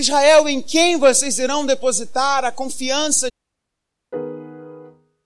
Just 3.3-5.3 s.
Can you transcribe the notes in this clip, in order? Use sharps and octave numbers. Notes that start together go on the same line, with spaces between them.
D#3 B3 G#4 A#4 B4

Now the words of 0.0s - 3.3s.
Israel, em quem vocês irão depositar a confiança